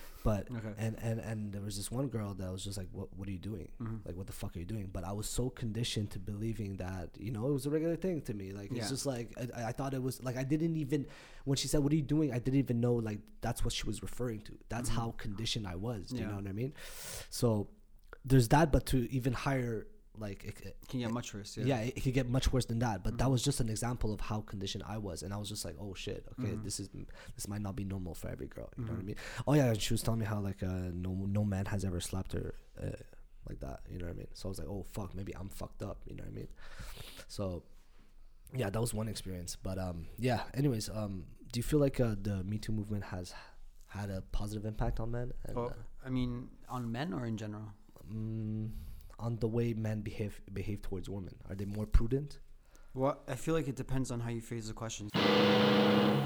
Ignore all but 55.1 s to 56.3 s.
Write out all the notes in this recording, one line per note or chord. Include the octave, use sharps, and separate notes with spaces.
C#3 G#3 D#4 G4 A#4 B4